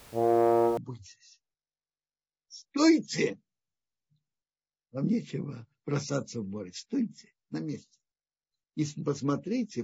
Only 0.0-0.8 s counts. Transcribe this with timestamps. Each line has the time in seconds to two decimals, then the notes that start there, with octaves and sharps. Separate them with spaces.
0.15 A#2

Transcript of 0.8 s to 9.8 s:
бойтесь. Стойте! Вам нечего бросаться в море. Стойте на месте. И посмотрите